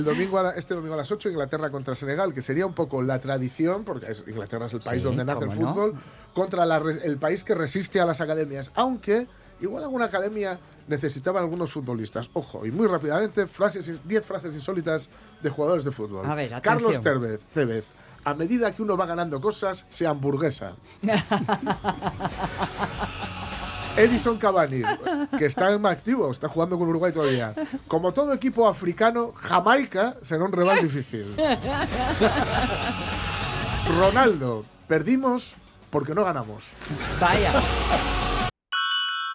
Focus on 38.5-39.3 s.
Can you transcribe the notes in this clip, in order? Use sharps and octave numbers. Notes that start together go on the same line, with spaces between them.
C#6 E6 F#6 G6 F#7
F#6 F#7
F#6 F#7